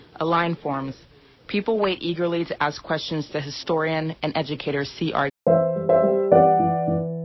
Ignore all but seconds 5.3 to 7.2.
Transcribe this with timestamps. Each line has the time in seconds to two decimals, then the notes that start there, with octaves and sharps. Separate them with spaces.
5.47 E3 C5 E5
5.76 G3
5.89 C5 E5
6.03 G3
6.31 E3 D5 F#5
6.59 E3
6.88 E3